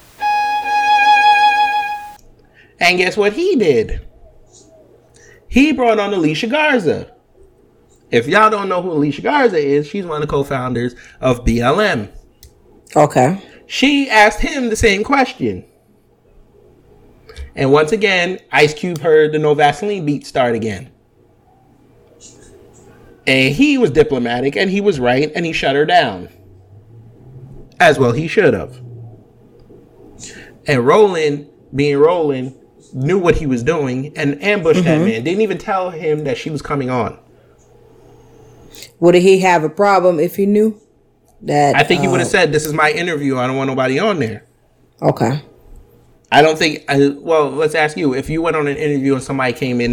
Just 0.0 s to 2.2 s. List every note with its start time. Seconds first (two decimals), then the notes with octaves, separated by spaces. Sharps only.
0.20 G#5
0.65 G#5